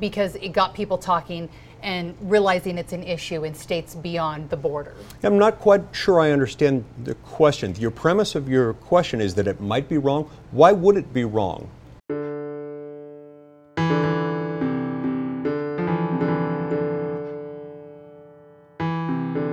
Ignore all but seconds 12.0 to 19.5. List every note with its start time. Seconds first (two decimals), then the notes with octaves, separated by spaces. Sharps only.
12.10 D3
13.77 E3
13.90 D3
14.04 E3
14.61 C3
15.04 C3
15.45 D3
15.78 F3
15.87 E3
16.12 C3
16.21 D3
16.28 E3
16.71 D3
18.80 E3
19.08 C3
19.35 D3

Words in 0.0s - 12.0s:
because it got people talking and realizing it's an issue in states beyond the border? I'm not quite sure I understand the question. Your premise of your question is that it might be wrong. Why would it be wrong